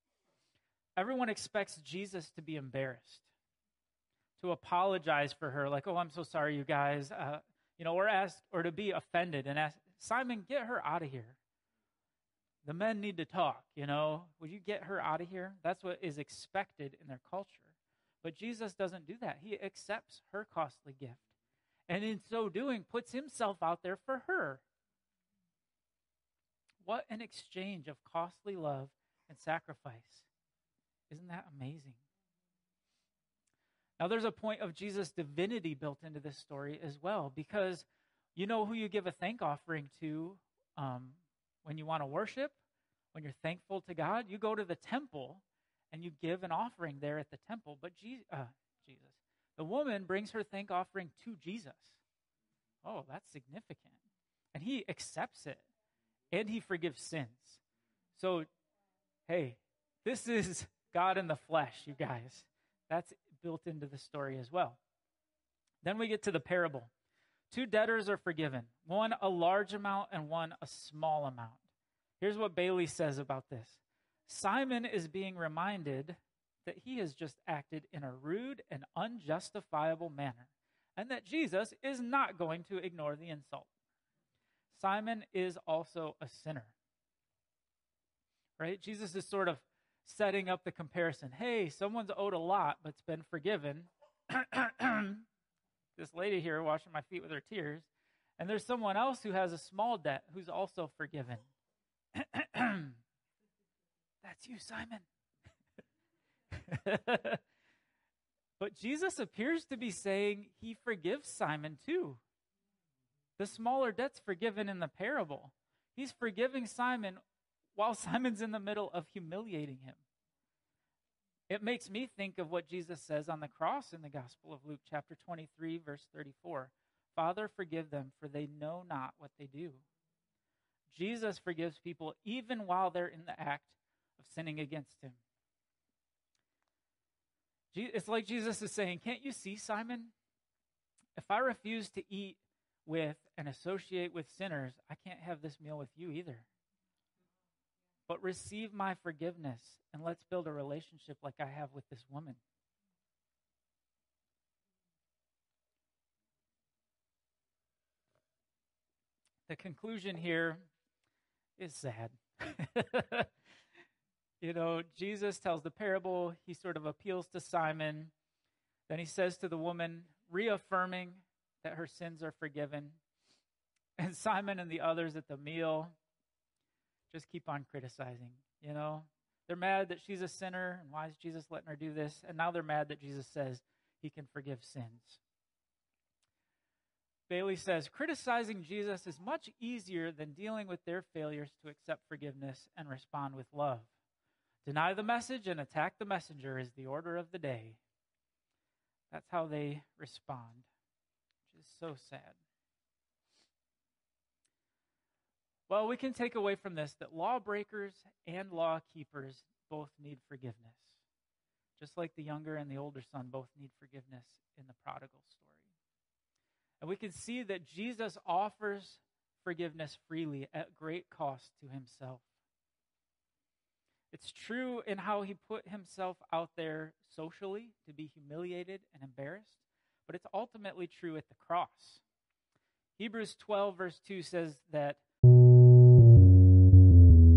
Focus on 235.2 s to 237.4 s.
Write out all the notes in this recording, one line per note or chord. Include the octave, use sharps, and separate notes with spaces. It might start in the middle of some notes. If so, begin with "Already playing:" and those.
B2
A#2
F#2
F#2
F2
E2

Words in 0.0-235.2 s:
Everyone expects Jesus to be embarrassed, to apologize for her, like, oh, I'm so sorry, you guys. Uh, you know, or ask, or to be offended and ask, Simon, get her out of here. The men need to talk, you know. Would you get her out of here? That's what is expected in their culture. But Jesus doesn't do that. He accepts her costly gift. And in so doing, puts himself out there for her. What an exchange of costly love and sacrifice. Isn't that amazing? Now, there's a point of Jesus' divinity built into this story as well, because you know who you give a thank offering to um, when you want to worship, when you're thankful to God? You go to the temple and you give an offering there at the temple. But Jesus, uh, Jesus, the woman brings her thank offering to Jesus. Oh, that's significant. And he accepts it and he forgives sins. So, hey, this is God in the flesh, you guys. That's built into the story as well. Then we get to the parable. Two debtors are forgiven, one a large amount and one a small amount. Here's what Bailey says about this Simon is being reminded that he has just acted in a rude and unjustifiable manner, and that Jesus is not going to ignore the insult. Simon is also a sinner. Right? Jesus is sort of setting up the comparison. Hey, someone's owed a lot but's been forgiven. this lady here washing my feet with her tears. And there's someone else who has a small debt who's also forgiven. That's you, Simon. but Jesus appears to be saying he forgives Simon too. The smaller debt's forgiven in the parable. He's forgiving Simon while Simon's in the middle of humiliating him. It makes me think of what Jesus says on the cross in the Gospel of Luke, chapter 23, verse 34 Father, forgive them, for they know not what they do. Jesus forgives people even while they're in the act sinning against him. It's like Jesus is saying, Can't you see, Simon? If I refuse to eat with and associate with sinners, I can't have this meal with you either but receive my forgiveness and let's build a relationship like I have with this woman. The conclusion here is sad. you know, Jesus tells the parable, he sort of appeals to Simon. Then he says to the woman, reaffirming that her sins are forgiven. And Simon and the others at the meal just keep on criticizing. You know, they're mad that she's a sinner, and why is Jesus letting her do this? And now they're mad that Jesus says he can forgive sins. Bailey says criticizing Jesus is much easier than dealing with their failures to accept forgiveness and respond with love. Deny the message and attack the messenger is the order of the day. That's how they respond, which is so sad. Well, we can take away from this that lawbreakers and law keepers both need forgiveness. Just like the younger and the older son both need forgiveness in the prodigal story. And we can see that Jesus offers forgiveness freely at great cost to himself. It's true in how he put himself out there socially to be humiliated and embarrassed, but it's ultimately true at the cross. Hebrews 12, verse 2 says that